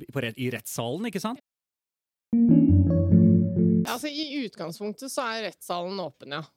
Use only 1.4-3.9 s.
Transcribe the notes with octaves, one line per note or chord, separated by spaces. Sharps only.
A#3
E3 C#4 D4
F#2
E3 C#5
G#2 F3 A3
F3 A3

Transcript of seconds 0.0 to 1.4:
på, i rettssalen, ikke sant?